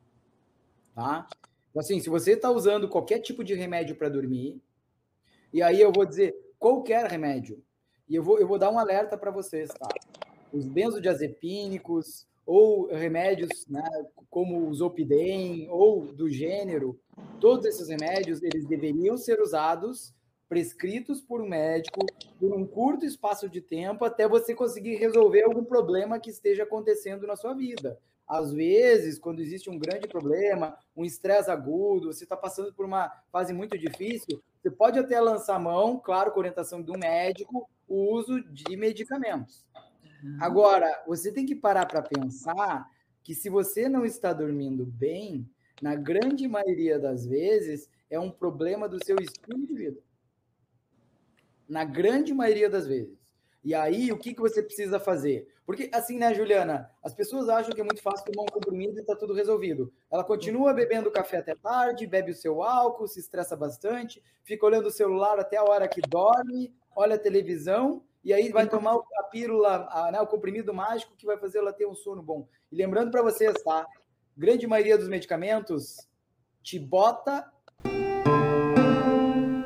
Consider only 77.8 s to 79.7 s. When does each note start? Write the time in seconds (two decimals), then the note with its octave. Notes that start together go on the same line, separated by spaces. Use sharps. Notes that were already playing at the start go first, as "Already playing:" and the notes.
77.85 G4
78.25 D3
78.76 C4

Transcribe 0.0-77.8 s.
Tá? Então, assim, se você está usando qualquer tipo de remédio para dormir, e aí eu vou dizer qualquer remédio, e eu vou, eu vou dar um alerta para vocês, tá? Os benzodiazepínicos, ou remédios né, como o Zopidem ou do gênero, todos esses remédios eles deveriam ser usados prescritos por um médico por um curto espaço de tempo até você conseguir resolver algum problema que esteja acontecendo na sua vida. Às vezes, quando existe um grande problema, um estresse agudo, você está passando por uma fase muito difícil, você pode até lançar mão, claro, com orientação do médico, o uso de medicamentos. Agora, você tem que parar para pensar que se você não está dormindo bem, na grande maioria das vezes, é um problema do seu estilo de vida. Na grande maioria das vezes. E aí, o que, que você precisa fazer? Porque, assim, né, Juliana? As pessoas acham que é muito fácil tomar um comprimido e está tudo resolvido. Ela continua bebendo café até tarde, bebe o seu álcool, se estressa bastante, fica olhando o celular até a hora que dorme, olha a televisão e aí vai tomar a pílula, a, né, o comprimido mágico que vai fazer ela ter um sono bom. E lembrando para vocês, tá? Grande maioria dos medicamentos te bota